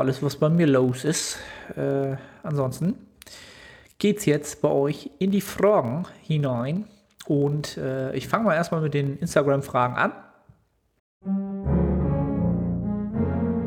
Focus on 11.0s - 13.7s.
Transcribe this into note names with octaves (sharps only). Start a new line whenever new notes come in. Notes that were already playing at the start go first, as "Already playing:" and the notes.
G3
D2 C#3 F3 F#3 B3
G1 D3 G#3 C#4
A#1 F2
G#3
F2 C#3 A3 A#3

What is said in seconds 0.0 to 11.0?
alles, was bei mir los ist. Äh, ansonsten geht es jetzt bei euch in die Fragen hinein. Und äh, ich fange mal erstmal mit den Instagram-Fragen an.